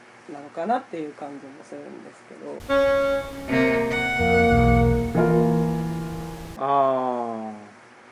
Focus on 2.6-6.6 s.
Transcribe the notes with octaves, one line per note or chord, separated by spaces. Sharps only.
C#4
C3 A#3
F#5
F2 A#3
B1 E2
E3 A#3 F4 A#4